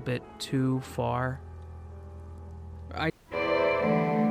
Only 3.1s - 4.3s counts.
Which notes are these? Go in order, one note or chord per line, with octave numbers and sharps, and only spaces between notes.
E2 E4 C5 D5
D3 E3 G3 A3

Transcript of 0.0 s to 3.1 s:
bit too far? I